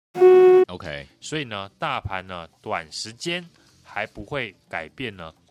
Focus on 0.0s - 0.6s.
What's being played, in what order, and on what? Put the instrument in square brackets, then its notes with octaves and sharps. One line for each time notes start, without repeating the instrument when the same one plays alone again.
[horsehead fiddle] F#4